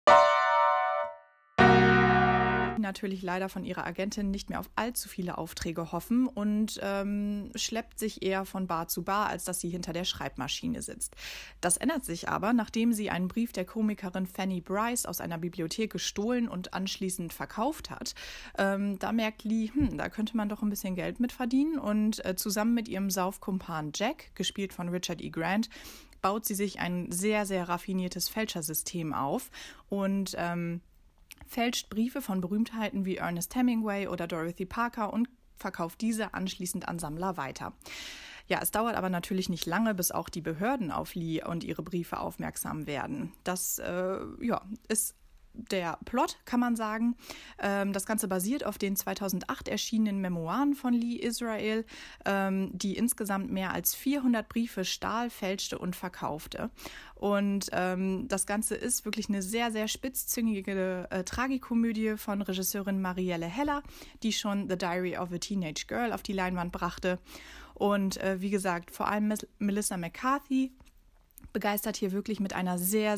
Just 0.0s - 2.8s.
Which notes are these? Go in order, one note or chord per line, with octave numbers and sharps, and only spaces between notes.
D5 E5 F#5 A#5 C6
C2 A#3 F#4